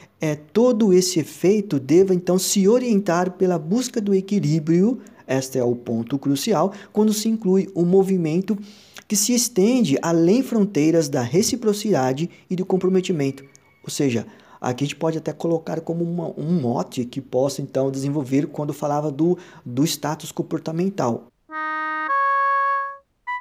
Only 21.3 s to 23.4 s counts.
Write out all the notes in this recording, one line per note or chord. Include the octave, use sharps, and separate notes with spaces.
D#4
C#5
B5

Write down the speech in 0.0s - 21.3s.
é, todo esse efeito deva então se orientar pela busca do equilíbrio, este é o ponto crucial, quando se inclui o movimento que se estende além fronteiras da reciprocidade e do comprometimento. Ou seja, Aqui a gente pode até colocar como uma, um mote que possa então desenvolver quando falava do, do status comportamental.